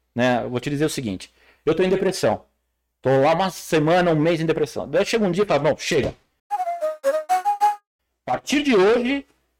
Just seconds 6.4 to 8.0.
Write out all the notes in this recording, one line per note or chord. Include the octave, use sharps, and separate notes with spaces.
G#5
F#5
F5
D#5
C#5
D#5
F#5
G#5
G#5